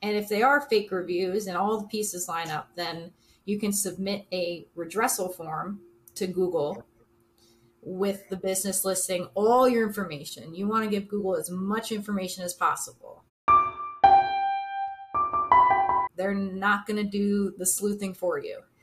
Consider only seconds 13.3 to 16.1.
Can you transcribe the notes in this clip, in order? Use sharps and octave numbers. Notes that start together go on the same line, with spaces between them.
D6
G5
D6
D6
B5
G5
B5